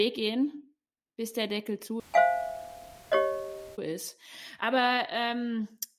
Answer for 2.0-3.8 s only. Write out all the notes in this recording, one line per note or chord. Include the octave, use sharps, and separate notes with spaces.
C5 E5 F5 G#5
G4 C#5 D#5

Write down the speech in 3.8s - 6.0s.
ist. Aber ähm,